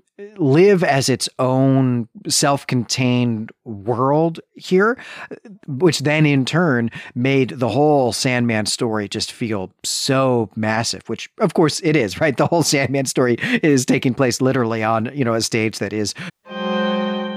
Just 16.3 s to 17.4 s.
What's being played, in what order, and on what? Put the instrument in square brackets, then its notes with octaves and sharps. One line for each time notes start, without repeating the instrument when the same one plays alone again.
[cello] F#3 G#3 [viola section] F#4 G5 [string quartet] C5 D#5 A5